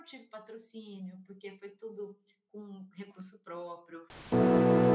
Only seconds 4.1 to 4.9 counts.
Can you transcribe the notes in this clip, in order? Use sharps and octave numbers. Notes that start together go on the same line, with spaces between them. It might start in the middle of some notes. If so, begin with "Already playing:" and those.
B2 F#3 B3 E4 A4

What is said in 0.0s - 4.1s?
tive patrocínio, porque foi tudo com recurso próprio,